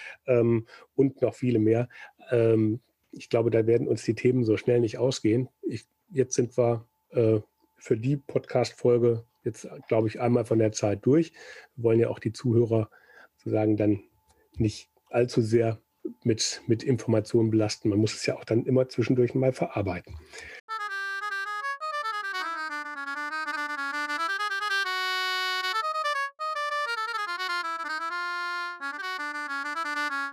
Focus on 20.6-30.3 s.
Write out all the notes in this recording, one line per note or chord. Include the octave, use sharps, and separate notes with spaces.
A4
G#4
G4
G#4
G4
G#4
C#5
D#5
D5
A4
G#4
G4
F#4
D#4
E4
D#4
D4
D4
C#4
C#4
D4
D#4
D4
D#4
D4
D4
C#4
D4
D4
E4
G4
G#4
G4
G#4
G4
F#4
F#4
A4
D#5
D#5
D5
C#5
D#5
D5
D5
A#4
A4
A#4
A4
G#4
F4
F#4
F4
E4
E4
D4
D#4
E4
F4
C#4
D4
G4
F#4
D4
D4
C#4
D4
E4
D4
D4
C#4